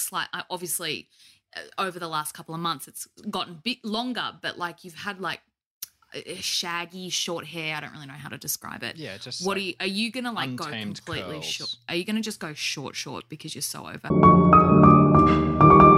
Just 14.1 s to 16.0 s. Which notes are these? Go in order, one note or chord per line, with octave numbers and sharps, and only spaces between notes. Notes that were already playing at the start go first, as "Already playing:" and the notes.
Already playing: F2 D3 F#3 A3 C#6
F2 C#6
D#6
D3 F#3 A3
D6
D#2 D6
D#3 G3 D6
C#6
D6